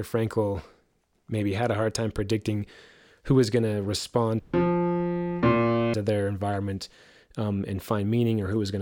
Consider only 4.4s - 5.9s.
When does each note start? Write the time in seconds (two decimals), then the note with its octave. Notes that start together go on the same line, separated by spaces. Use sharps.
4.54 F3
5.43 A#2